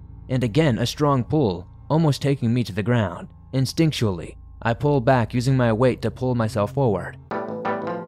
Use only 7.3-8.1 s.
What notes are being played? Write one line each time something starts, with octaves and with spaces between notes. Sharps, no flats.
A2 G3 B3
A1
A2 G3 B3
A1
F3